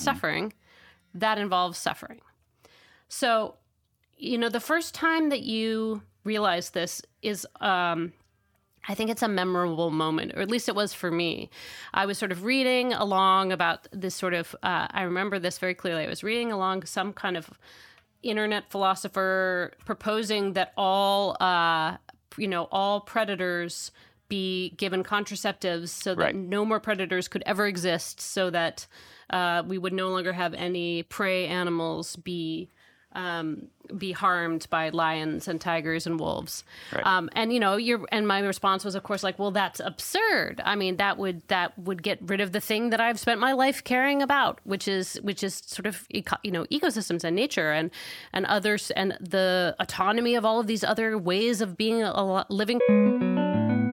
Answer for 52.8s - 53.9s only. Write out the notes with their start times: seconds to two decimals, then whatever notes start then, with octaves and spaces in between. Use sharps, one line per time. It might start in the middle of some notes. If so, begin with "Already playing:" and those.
Already playing: B4 C#5
52.89 G#3
53.06 B3
53.21 F#3
53.37 D4
53.53 A2
53.69 B3